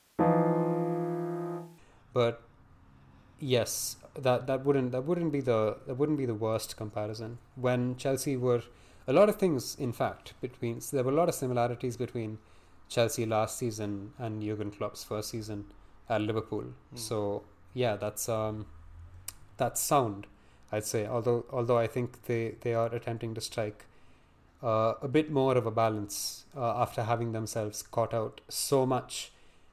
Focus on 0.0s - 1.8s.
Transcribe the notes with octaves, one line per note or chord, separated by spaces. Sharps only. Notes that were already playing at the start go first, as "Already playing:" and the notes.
E3 F3 D#4 F4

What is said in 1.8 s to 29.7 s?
but yes, that that wouldn't that wouldn't be the that wouldn't be the worst comparison. When Chelsea were a lot of things, in fact, between so there were a lot of similarities between Chelsea last season and Jurgen Klopp's first season at Liverpool. So yeah, that's um, that's sound. I'd say, although although I think they, they are attempting to strike uh, a bit more of a balance uh, after having themselves caught out so much